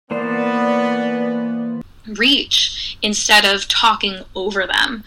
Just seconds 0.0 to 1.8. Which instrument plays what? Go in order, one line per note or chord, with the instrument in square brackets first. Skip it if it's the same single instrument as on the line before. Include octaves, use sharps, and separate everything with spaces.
[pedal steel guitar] E3 A#3 C5 [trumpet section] B3 [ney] D5